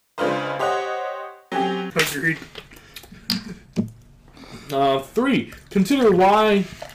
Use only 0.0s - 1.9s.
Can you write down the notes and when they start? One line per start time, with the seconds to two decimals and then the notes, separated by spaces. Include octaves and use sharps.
0.18 C#2 C#3 D4 F4 B4 C5
0.59 G4 C5 C#5 D#5 F#5
1.52 F#3 C4 C#4 G4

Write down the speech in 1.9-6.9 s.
agreed. Uh, three, consider why